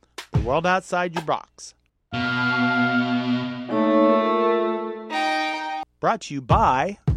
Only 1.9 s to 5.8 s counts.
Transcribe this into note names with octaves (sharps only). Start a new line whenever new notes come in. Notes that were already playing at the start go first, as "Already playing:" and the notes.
B2 F5
A3 A#3 D#4 C#5
F4 A#4
F4
D#4 G5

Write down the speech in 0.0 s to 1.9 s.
The world outside your box.